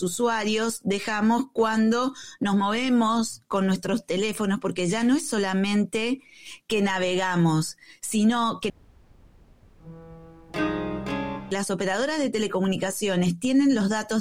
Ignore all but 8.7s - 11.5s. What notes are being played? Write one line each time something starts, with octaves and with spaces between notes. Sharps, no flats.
E3
C2 F3 G3 G#3 D#4
G#3 C#4 D4